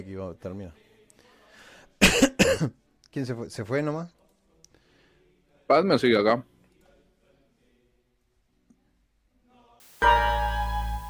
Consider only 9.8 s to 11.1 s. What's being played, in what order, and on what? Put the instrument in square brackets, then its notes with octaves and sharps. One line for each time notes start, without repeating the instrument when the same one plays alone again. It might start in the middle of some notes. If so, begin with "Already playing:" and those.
[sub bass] A1 [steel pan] A#4 D5 A#5 [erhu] G#5 [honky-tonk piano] B5 G6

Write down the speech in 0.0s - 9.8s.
que iba a terminar. ¿Quién se fue? ¿Se fue nomás? Padme sigue acá.